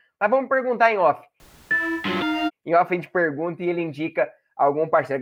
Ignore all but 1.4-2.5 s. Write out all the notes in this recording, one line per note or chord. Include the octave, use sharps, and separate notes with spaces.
E4 A6
G2 F#3 F4
D#4 F5